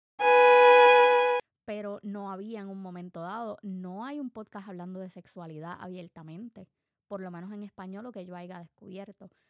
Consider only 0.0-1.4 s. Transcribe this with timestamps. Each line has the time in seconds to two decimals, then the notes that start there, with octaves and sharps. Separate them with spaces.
0.22 B4 G#5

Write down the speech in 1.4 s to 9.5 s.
pero no había en un momento dado. No hay un podcast hablando de sexualidad abiertamente, por lo menos en español, lo que yo haya descubierto.